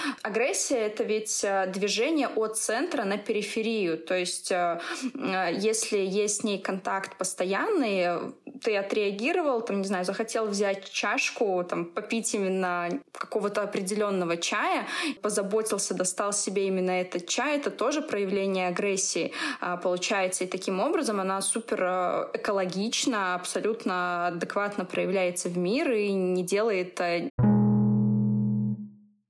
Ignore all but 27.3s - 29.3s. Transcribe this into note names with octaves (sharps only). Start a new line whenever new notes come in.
B2 G#3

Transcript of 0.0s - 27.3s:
Агрессия— это ведь э, движение от центра на периферию. То есть э, э, если есть с ней контакт постоянный, ты отреагировал, там, не знаю, захотел взять чашку, там, попить именно какого-то определенного чая, позаботился, достал себе именно этот чай, это тоже проявление агрессии получается. И таким образом она супер экологично, абсолютно адекватно проявляется в мир и не делает э,